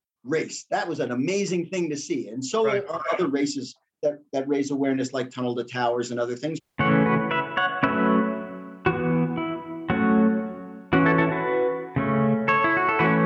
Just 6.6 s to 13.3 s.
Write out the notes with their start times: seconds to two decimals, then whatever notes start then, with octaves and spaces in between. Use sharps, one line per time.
6.79 C#3 E3 A3 C#4 C#5 F#5
7.06 F#4 B4
7.31 B4 E5
7.57 C#5 F#5
7.83 F#3 A3 C#4 B4 E5
8.86 E3 F#4
8.91 B3
9.37 E4
9.90 F#3 A3 C#4 F#4
10.93 E3 C#4 F#4
11.06 E4 A4
11.18 E4 A4
11.31 F#4 B4
11.96 C#3 A3 C#4
12.48 A4 C#5
12.64 E4
12.77 F#4
12.89 A4
12.99 E3 A3 C#4 F#4 B4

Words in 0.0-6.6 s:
race. That was an amazing thing to see. And so Right. are other races that, that raise awareness, like Tunnel to Towers and other things.